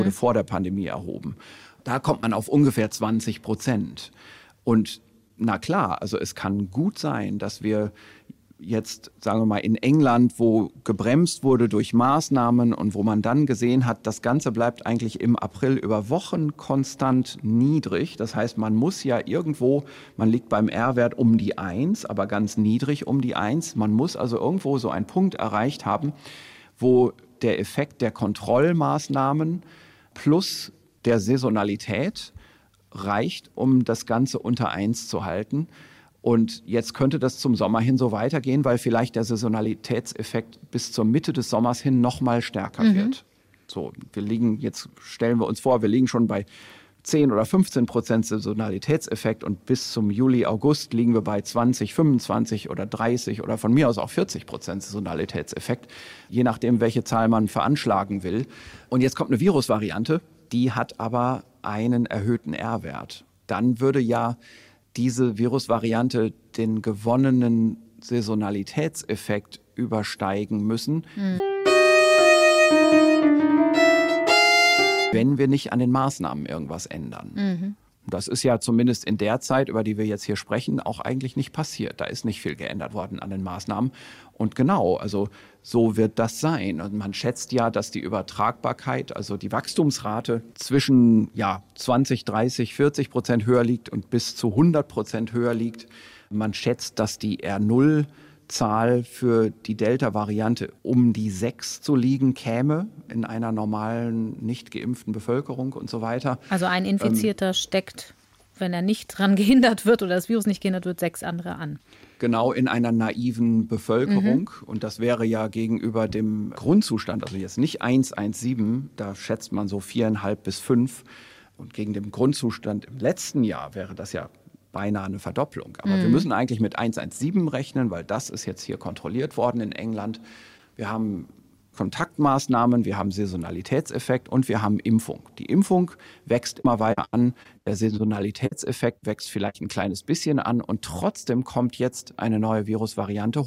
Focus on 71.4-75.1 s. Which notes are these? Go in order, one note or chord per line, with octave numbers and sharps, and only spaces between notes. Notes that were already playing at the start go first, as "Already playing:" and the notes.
Already playing: G4
F#4 D#5
F4
D#4
E4
D#4
D4
D#4
D#4
E4
F4 E5
G#4 F5
G4